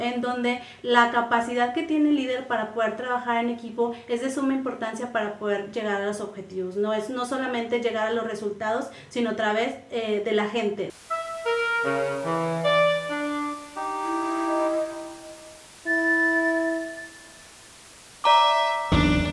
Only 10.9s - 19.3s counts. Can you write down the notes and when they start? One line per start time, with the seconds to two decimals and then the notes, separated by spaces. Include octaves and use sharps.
11.11 E5
11.46 A#4
11.84 C#3
12.25 E3
12.64 D5
13.10 D4
13.76 D#4 G4
14.03 E4
14.48 D#5
15.87 E4 A6
18.24 D5 E5 A#5 D6
18.92 F#1 E2 D#3 D4